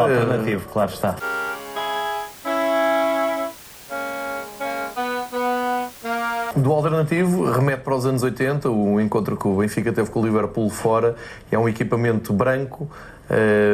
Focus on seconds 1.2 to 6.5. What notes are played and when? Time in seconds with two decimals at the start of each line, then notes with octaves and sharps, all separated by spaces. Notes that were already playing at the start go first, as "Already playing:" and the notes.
Already playing: C#3 G#3 G4 A#4
1.73 E4 G#4
2.45 C#4 E4
3.88 C#3 G#3 A#3 C#4
4.60 A#3 C#4
4.96 B3
5.32 B3
6.04 A#3